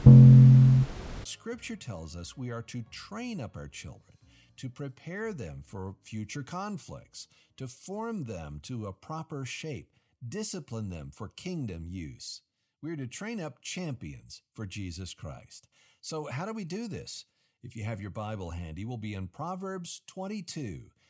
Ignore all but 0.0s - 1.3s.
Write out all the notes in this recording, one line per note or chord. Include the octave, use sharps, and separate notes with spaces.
C3 A3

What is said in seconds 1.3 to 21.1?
Scripture tells us we are to train up our children, to prepare them for future conflicts, to form them to a proper shape, discipline them for kingdom use. We're to train up champions for Jesus Christ. So, how do we do this? If you have your Bible handy, we'll be in Proverbs 22.